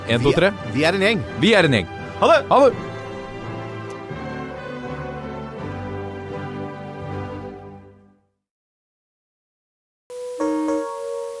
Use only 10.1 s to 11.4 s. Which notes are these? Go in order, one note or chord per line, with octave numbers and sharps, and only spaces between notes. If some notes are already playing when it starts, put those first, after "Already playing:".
Already playing: B4
D#4 A#4 C#5
A#4 C#5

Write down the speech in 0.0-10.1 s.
En, to, Vi- tre. Vi er en gjeng. Vi er en gjeng. Ha det! Ha det!